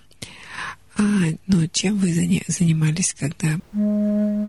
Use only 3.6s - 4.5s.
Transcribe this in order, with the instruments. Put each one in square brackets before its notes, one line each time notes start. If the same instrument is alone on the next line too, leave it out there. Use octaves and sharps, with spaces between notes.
[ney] G#3